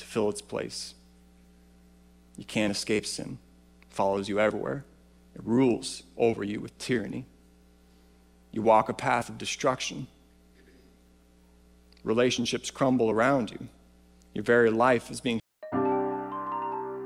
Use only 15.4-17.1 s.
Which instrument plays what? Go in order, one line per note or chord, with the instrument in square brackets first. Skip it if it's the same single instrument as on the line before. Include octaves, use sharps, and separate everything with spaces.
[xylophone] D#5
[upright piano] C2 C3 G3 D4 [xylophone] F5
[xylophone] A5
G5
A5
C6
C6
A#5
A#5
A5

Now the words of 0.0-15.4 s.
fill its place. You can't escape sin. It follows you everywhere. It rules over you with tyranny. You walk a path of destruction. Relationships crumble around you. Your very life is being